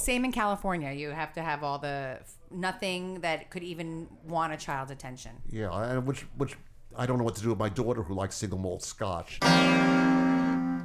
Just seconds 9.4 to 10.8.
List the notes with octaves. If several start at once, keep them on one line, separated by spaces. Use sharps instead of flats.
D#2 F3 G3 A#3 C4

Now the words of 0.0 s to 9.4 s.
Same in California. You have to have all the nothing that could even want a child's attention. Yeah, and which which I don't know what to do with my daughter who likes single malt Scotch.